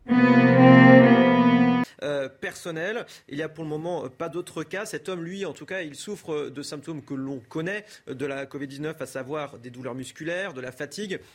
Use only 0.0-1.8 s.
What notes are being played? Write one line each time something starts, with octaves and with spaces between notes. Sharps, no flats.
C3 F3 A#3 B3
C4
B3